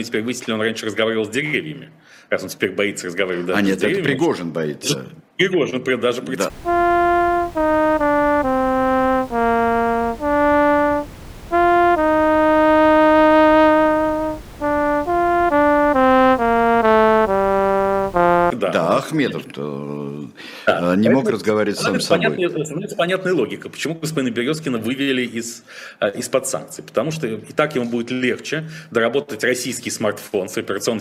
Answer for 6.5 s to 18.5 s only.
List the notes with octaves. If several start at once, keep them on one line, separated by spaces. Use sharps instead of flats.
F4
D#4
D4
C4
A#3
D4
F4
D#4
D4
F4
D4
C4
A#3
A3
G3
F3